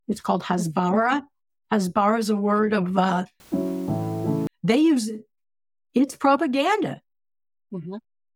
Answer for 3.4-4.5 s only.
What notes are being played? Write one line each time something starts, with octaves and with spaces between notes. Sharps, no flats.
F#3 C#4 E4
A2 E3 A3 E4
C#3 E3 A3 E4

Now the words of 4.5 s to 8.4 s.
they use it. It's propaganda. Mm-hmm.